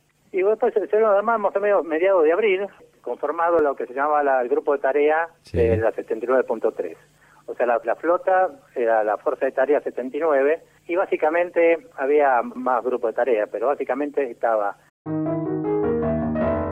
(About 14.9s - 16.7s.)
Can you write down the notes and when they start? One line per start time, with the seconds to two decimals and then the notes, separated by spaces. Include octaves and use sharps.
15.06 D#3 D#4
15.26 D#3 E4
15.45 D#3 F#4
15.63 D#3 G#4
15.83 D#2 A#4
16.02 D#2 E5
16.22 D#2
16.35 D#5
16.41 F1 E5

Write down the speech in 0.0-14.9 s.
Y después salieron al mar más o menos mediados de abril, conformado lo que se llamaba el grupo de tarea de la 79.3. O sea, la, la, flota era la fuerza de tarea 79 y básicamente había más grupos de tarea, pero básicamente estaba